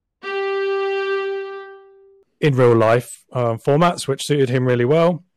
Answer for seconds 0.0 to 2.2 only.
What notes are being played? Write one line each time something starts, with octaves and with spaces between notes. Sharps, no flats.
G4